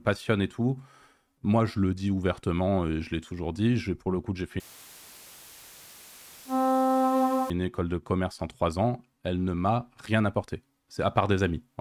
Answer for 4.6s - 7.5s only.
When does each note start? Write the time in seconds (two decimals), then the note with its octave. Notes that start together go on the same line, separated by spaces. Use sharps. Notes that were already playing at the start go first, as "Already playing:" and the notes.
6.48 C4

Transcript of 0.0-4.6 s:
passionne et tout, moi je le dis ouvertement et je l'ai toujours dit, pour le coup j'ai fait